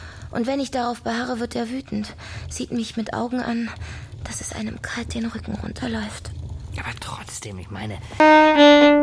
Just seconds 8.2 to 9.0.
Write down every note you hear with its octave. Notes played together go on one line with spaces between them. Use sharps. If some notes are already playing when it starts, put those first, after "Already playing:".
Already playing: D#4
D4